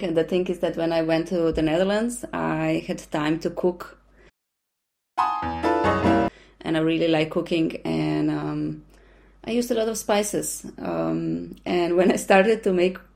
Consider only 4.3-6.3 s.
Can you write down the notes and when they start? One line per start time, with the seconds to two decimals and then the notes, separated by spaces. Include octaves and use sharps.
5.18 F#5 G#5 A5 B5 C6 D#6
5.42 E2
5.63 D4 E4 F4 A4 B4
5.84 C2 F#2 G#4 C#5 D#5 C#6
6.03 E1 C2 G3 A#3 C#4 E4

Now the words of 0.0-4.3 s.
And the thing is that when I went to the Netherlands, I had time to cook,